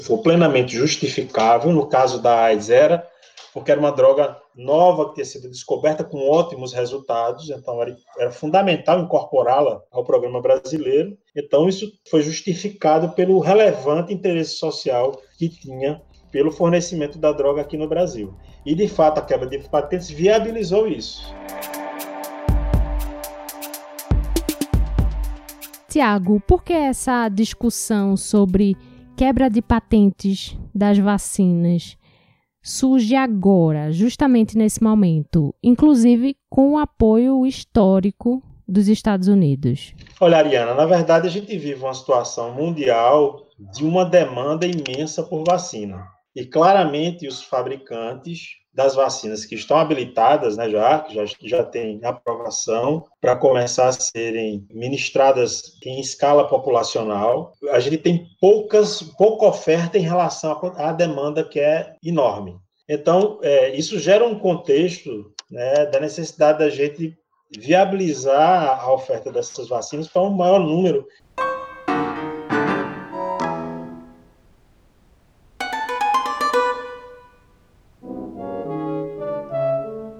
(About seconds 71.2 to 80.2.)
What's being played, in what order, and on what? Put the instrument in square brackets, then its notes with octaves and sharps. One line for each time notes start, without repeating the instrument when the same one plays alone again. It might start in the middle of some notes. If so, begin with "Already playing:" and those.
[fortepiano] C5 C#6
F#2 D3 A#3 F#4
D#3
C2 A2 D3 A4 F#6
G2 B2 D3 F#3 G4 D6
[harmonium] F#3 E4 A#5
[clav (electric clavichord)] E2 E5 G#5
[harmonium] F3
[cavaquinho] F#5
A5
B4
G#5
C6
D5
D5
B4
[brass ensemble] C2 G#2 B3
A#1 G2 A#2 C#4 A#4 F5
D#3 C#4 G#4
C#2 D4 D5
C#3 E5
A3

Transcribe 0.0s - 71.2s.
for plenamente justificável, no caso da AIDS era, porque era uma droga nova que tinha sido descoberta com ótimos resultados, então era, era fundamental incorporá-la ao programa brasileiro. Então isso foi justificado pelo relevante interesse social que tinha pelo fornecimento da droga aqui no Brasil. E de fato a quebra de patentes viabilizou isso. Tiago, por que essa discussão sobre quebra de patentes das vacinas surge agora, justamente nesse momento, inclusive com o apoio histórico dos Estados Unidos? Olha, Ariana, na verdade a gente vive uma situação mundial de uma demanda imensa por vacina. E claramente os fabricantes das vacinas que estão habilitadas, né, já, já, já tem aprovação para começar a serem ministradas em escala populacional. A gente tem poucas, pouca oferta em relação à demanda que é enorme. Então, é, isso gera um contexto né, da necessidade da gente viabilizar a oferta dessas vacinas para um maior número